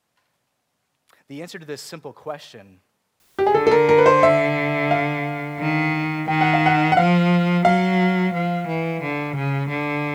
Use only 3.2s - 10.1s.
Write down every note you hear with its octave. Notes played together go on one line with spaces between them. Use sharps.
G4
G#4
D3 A4
A4
A#4
A#4
B4
C5
E5
F5
D#3
D#3 G5
F#5
F5
F#5
F#5
F3 F5
F#3 F5
F3
E3
D3
C#3
D3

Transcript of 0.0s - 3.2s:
The answer to this simple question